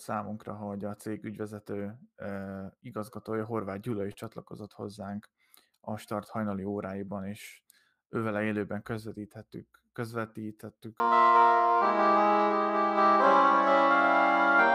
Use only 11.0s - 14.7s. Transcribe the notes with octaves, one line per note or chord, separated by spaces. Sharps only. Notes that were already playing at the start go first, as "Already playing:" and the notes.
Already playing: A#3 F4
E5
A#4
G#3 E4 G4
G4
G#4
G4
G4
G4
G3 C#4 E4 C5
C#5
E5
F5
A#3 G5